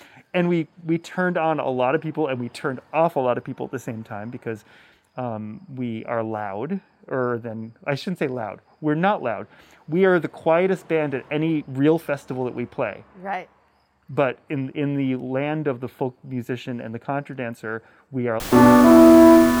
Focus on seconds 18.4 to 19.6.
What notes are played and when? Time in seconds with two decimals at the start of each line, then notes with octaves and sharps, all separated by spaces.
18.52 B2 D4
18.84 E4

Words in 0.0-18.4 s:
and we, we turned on a lot of people and we turned off a lot of people at the same time because um, we are loud or then I shouldn't say loud. We're not loud. We are the quietest band at any real festival that we play. Right. But in in the land of the folk musician and the contra dancer, we are